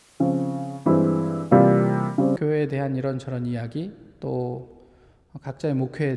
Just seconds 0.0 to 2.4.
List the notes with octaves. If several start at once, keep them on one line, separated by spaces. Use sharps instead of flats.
C#3 F3 C4
G2 E3 G#3 C4 E4
C3 E3 G3 A#3 F4
C#3 G3 C4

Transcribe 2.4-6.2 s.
교회에 대한 이런저런 이야기 또 각자의 목회에